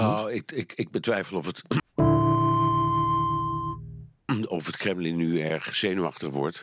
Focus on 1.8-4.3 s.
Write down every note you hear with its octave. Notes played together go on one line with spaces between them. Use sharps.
A#1 D#2 D3 E4 C6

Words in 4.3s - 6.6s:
of het Kremlin nu erg zenuwachtig wordt.